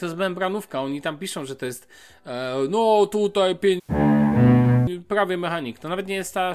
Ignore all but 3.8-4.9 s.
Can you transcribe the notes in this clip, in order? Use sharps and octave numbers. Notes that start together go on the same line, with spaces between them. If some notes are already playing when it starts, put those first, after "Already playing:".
D2
B2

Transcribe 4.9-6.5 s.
prawie mechanik. To nawet nie jest ta